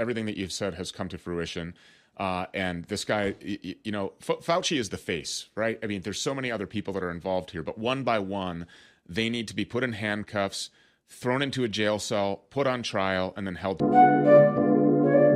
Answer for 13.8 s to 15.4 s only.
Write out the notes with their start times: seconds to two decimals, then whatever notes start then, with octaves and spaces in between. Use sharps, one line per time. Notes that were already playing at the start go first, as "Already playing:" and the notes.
Already playing: D3 G#3 B3 F4
13.93 F#5
14.25 D5
14.56 D3 G#3 B3 F4
15.03 C#5
15.13 D5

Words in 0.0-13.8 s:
Everything that you've said has come to fruition. Uh, and this guy, you, know, Fauci is the face, right? I mean, there's so many other people that are involved here, but one by one, they need to be put in handcuffs, thrown into a jail cell, put on trial, and then held